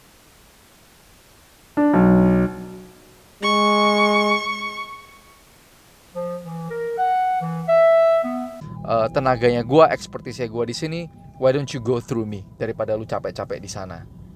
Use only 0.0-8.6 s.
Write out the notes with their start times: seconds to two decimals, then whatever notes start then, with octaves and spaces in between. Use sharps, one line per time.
1.77 D4
1.93 B1
3.43 G#3 C#6
6.15 F3
6.45 E3
6.70 A#4
6.98 F#5
7.41 E3
7.68 E5
8.23 B3